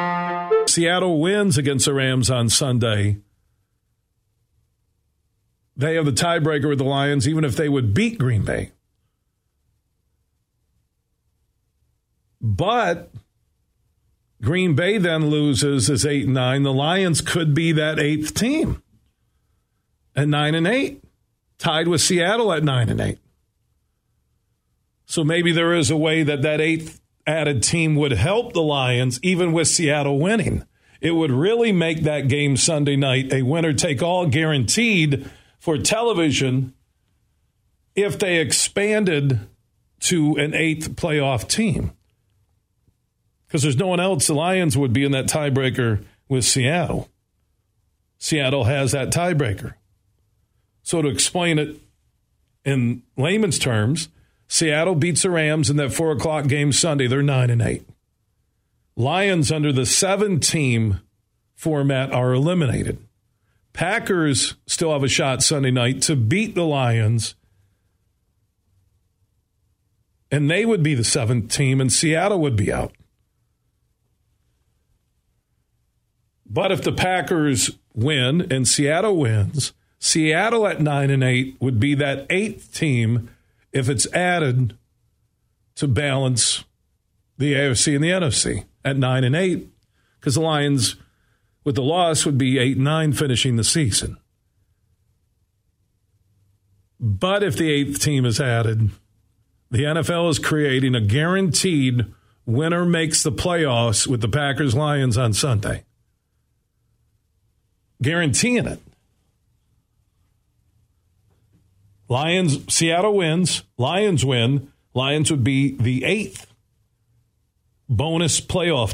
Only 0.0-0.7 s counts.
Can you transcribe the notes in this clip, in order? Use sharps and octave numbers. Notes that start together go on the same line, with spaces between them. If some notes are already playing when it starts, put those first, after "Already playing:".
Already playing: F3
A4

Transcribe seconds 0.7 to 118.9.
Seattle wins against the Rams on Sunday they have the tiebreaker with the Lions, even if they would beat Green Bay. But Green Bay then loses as eight and nine. The Lions could be that eighth team at nine and eight, tied with Seattle at nine and eight. So maybe there is a way that that eighth added team would help the Lions, even with Seattle winning. It would really make that game Sunday night a winner take all guaranteed for television if they expanded to an eighth playoff team. Because there's no one else. The Lions would be in that tiebreaker with Seattle. Seattle has that tiebreaker. So to explain it in layman's terms, Seattle beats the Rams in that four o'clock game Sunday. They're nine and eight. Lions under the seven team format are eliminated. Packers still have a shot Sunday night to beat the Lions. And they would be the seventh team, and Seattle would be out. But if the Packers win and Seattle wins, Seattle at nine and eight would be that eighth team if it's added to balance the AFC and the NFC at nine and eight, because the Lions with the loss would be 8 9 finishing the season. But if the eighth team is added, the NFL is creating a guaranteed winner makes the playoffs with the Packers Lions on Sunday. Guaranteeing it. Lions, Seattle wins, Lions win. Lions would be the eighth bonus playoff